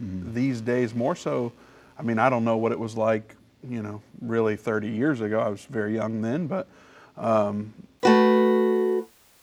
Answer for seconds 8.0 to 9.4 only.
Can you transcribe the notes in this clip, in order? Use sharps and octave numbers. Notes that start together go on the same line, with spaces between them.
A3 F#4 B4